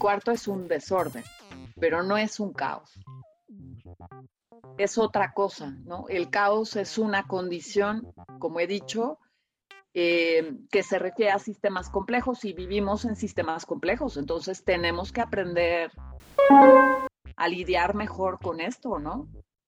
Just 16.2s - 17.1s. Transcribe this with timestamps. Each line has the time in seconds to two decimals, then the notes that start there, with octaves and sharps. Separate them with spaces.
16.38 C#5
16.50 C#4
16.62 C5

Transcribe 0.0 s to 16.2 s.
cuarto es un desorden, pero no es un caos. Es otra cosa, ¿no? El caos es una condición, como he dicho, eh, que se refiere a sistemas complejos y vivimos en sistemas complejos, entonces tenemos que aprender